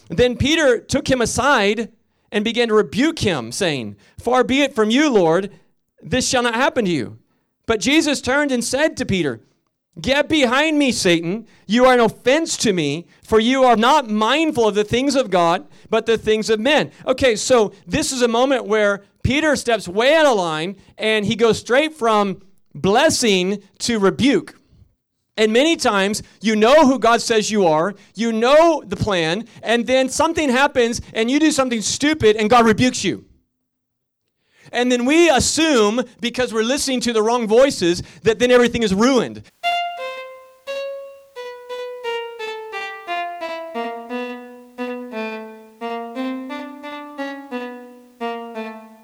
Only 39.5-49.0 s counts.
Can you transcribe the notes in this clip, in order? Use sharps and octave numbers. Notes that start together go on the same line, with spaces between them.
F5
C5
C#5
B4
B4
A#4
A4
G4
F4
E4
A#3
B3
B3
A3
A#3
C4
D4
D4
C#4
B3
A#3
A3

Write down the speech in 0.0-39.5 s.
Then Peter took him aside and began to rebuke him, saying, Far be it from you, Lord this shall not happen to you. But Jesus turned and said to Peter, Get behind me, Satan. You are an offense to me, for you are not mindful of the things of God, but the things of men. Okay, so this is a moment where Peter steps way out of line and he goes straight from blessing to rebuke. And many times you know who God says you are, you know the plan, and then something happens and you do something stupid and God rebukes you. And then we assume, because we're listening to the wrong voices, that then everything is ruined.